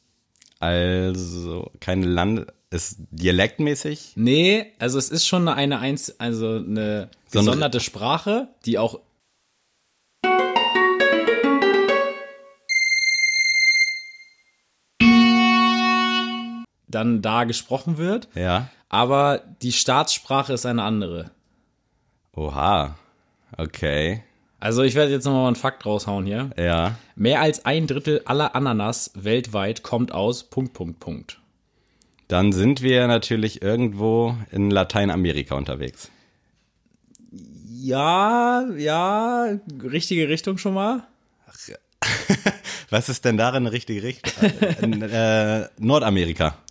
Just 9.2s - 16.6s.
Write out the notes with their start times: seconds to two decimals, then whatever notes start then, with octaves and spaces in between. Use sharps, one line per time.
10.24 F#4
10.39 C5
10.56 A#5
10.75 F#4
11.00 C#5
11.12 E4
11.27 A#4
11.43 C#4
11.62 G4
11.74 G4
11.88 C#5
12.69 C7
15.01 A#3 F#4